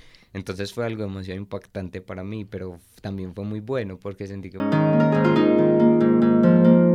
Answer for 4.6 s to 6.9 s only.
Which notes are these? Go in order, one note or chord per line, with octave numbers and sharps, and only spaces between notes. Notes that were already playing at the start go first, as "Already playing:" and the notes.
Already playing: G#2 C#4 D#4
D#3
A#3
A#4
G#2 G#4
F4
G#2 D#4
D#3
A#3
G#2
G#2
F3
A#3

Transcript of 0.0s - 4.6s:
Entonces fue algo demasiado impactante para mí, pero también fue muy bueno porque sentí que